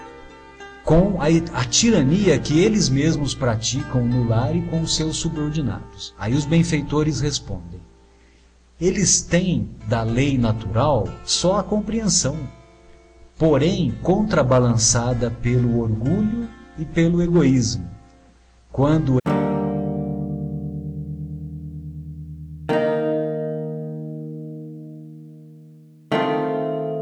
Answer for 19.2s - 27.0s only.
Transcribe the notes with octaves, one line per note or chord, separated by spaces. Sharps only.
D#2 D3 G3 A#3
D#3 A#3 D#4
D#3 A3 C4 F4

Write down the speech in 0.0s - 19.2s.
com a, a, tirania que eles mesmos praticam no lar e com os seus subordinados. Aí os benfeitores respondem: eles têm da lei natural só a compreensão, porém contrabalançada pelo orgulho e pelo egoísmo. Quando